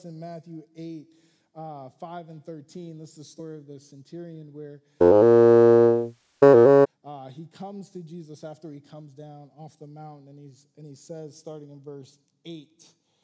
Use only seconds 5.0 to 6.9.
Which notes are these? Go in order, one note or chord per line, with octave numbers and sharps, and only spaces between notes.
F2
G#2
A#2
C#3
A#2
C#3